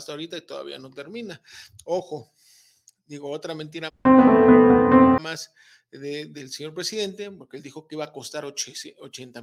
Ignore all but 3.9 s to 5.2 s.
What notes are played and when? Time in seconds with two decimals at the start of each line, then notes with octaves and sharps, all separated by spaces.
4.05 C4
4.18 B3
4.27 A3
4.48 B3
4.70 B3
4.92 C4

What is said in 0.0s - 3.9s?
hasta ahorita y todavía no termina. Ojo, digo, otra mentira